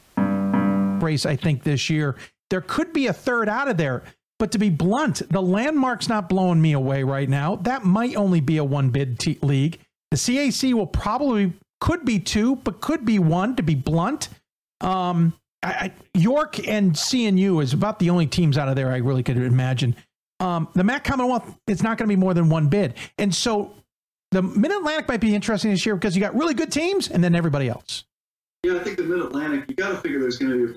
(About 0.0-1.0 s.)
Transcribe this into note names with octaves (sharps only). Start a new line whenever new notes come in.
G2
G2